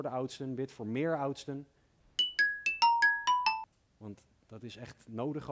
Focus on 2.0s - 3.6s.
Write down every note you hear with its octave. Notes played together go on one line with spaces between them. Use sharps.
F#7
G#6
E7
A#5
G#6
B5
A5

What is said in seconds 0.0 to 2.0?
de oudsten, bid voor meer oudsten,